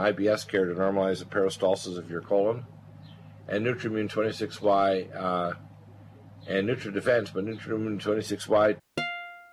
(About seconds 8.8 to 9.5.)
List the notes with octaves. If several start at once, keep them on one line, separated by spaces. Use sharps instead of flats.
F5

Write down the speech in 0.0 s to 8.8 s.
IBS Care to normalize the peristalsis of your colon. And NutrImmune 26Y uh, and NutriDefense, but NutrImmune 26Y